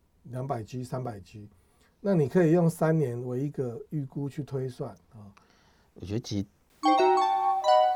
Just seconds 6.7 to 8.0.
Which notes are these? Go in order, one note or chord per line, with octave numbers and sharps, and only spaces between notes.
D#4 C5 G5 C#6
F#4 E5 G5 A#5
A5 C#6
D#5 F#5 B5